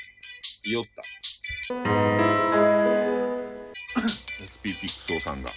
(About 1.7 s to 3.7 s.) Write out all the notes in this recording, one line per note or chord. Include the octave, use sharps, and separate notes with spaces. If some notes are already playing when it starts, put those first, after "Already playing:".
Already playing: B3
G#2
E4
G#3
B3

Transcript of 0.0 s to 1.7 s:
言おった。